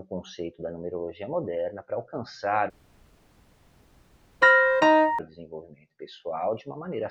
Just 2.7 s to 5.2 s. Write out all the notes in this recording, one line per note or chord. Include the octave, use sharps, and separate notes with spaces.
C5 B5 F6 A#6
D#4 A#5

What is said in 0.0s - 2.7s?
conceito da numerologia moderna para alcançar